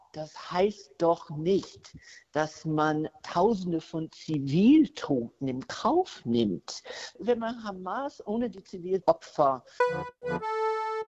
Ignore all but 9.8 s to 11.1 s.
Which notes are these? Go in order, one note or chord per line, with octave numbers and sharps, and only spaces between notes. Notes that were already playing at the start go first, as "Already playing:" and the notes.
Already playing: B4
E2 D3 F3
E2 D3 F3 B4
A4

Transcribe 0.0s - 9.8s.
das heißt doch nicht, dass man Tausende von Ziviltoten im Kauf nimmt. Wenn man Hamas ohne die Zivilopfer